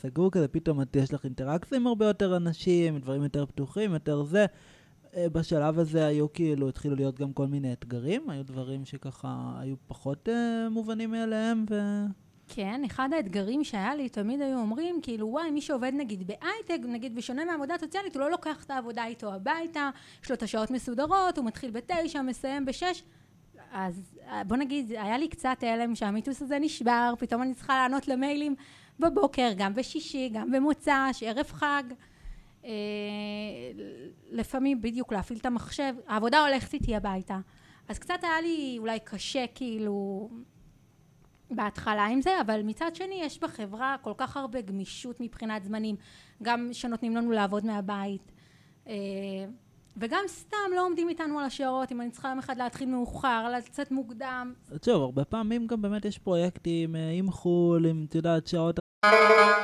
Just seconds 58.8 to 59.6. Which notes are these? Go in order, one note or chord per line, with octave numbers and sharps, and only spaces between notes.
G#3
A3
G#3
A3
G#3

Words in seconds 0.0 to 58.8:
סגור כזה, פתאום את, יש לך אינטראקציה עם הרבה יותר אנשים, דברים יותר פתוחים, יותר זה. אה, בשלב הזה היו כאילו, התחילו להיות גם כל מיני אתגרים, היו דברים שככה היו פחות אה, מובנים מאליהם, ו... כן, אחד האתגרים שהיה לי, תמיד היו אומרים, כאילו, וואי, מי שעובד נגיד בהייטק, נגיד בשונה מעבודה סוציאלית, הוא לא לוקח את העבודה איתו הביתה, יש לו את השעות מסודרות, הוא מתחיל בתשע, מסיים בשש. אז אה, בוא נגיד, היה לי קצת הלם שהמיתוס הזה נשבר, פתאום אני צריכה לענות למיילים בבוקר, גם בשישי, גם במוצ"ש, ערב חג. אה, לפעמים בדיוק להפעיל את המחשב, העבודה הולכת איתי הביתה. אז קצת היה לי אולי קשה, כאילו, בהתחלה עם זה, אבל מצד שני יש בחברה כל כך הרבה גמישות מבחינת זמנים, גם שנותנים לנו לעבוד מהבית, אה, וגם סתם לא עומדים איתנו על השערות, אם אני צריכה יום אחד להתחיל מאוחר, לצאת מוקדם, טוב, הרבה פעמים גם באמת יש פרויקטים אה, עם חו"ל, עם, את יודעת, שעות